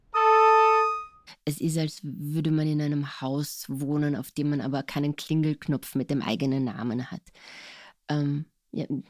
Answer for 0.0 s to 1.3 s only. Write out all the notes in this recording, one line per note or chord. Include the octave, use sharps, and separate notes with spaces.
A4 D#6